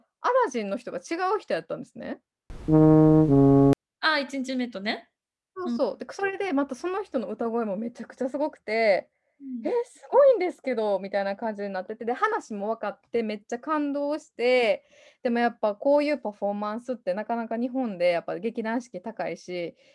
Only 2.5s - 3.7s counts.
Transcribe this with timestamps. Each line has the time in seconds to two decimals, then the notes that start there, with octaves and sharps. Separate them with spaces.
2.69 D#3
3.29 C#3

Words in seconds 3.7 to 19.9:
ああ、1日目とね。うん。そうそう。で、くそれでまたその人の歌声もめちゃくちゃすごくて「え、うん。すごいんですけど」みたいな感じになってて、で、話も分かってめっちゃ感動して、でもやっぱこういうパフォーマンスってなかなか日本でやっぱ劇団四季高いし、